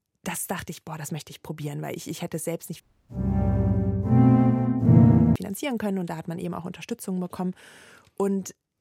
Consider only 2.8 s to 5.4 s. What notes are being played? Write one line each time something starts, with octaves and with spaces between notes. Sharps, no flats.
C2 F#2 A2 G3
B2 A3 C4
F1 A#1 A#2 D3 E3 A#3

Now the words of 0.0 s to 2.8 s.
das dachte ich, boah, das möchte ich probieren, weil ich, ich hätte es selbst nicht